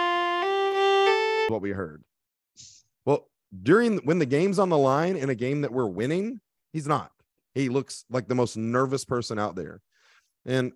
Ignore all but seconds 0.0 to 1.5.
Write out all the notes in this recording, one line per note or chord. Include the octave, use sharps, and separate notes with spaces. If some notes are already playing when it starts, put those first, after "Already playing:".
Already playing: F4
G4
G4
A4